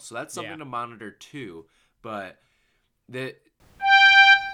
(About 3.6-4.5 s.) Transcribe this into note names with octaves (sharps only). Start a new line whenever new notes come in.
G5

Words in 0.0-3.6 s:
So that's something Yeah. to monitor too. But that